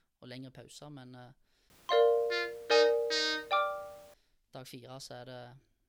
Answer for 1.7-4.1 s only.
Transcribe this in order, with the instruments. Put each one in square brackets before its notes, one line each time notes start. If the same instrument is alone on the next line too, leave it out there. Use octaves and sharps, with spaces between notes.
[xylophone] A#4 D5 F5 C6
[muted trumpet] F4
[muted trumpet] D#4 [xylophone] A#4 D5 G#5 D#6
[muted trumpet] D#4
[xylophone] D5 G5 D6 F6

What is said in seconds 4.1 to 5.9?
dag fire så er det